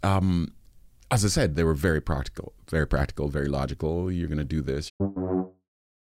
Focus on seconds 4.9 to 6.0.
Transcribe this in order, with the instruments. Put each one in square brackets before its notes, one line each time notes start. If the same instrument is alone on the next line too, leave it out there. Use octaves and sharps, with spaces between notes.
[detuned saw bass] G2
F#2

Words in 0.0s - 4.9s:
um, as I said, they were very practical, very practical, very logical. You're going to do this.